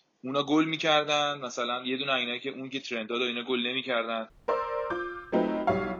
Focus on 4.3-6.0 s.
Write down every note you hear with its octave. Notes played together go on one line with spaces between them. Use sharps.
A#4 C5 D5 C6 E6
F4 D6 G6
F#3 A3 C4 D#4 F4 B4
B1 G3 E4 C#5 F5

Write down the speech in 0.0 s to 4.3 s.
اونا گل می‌کردن. مثلا یه دونه اینایی که اون که ترنت داد و اینا گل نمی‌کردن.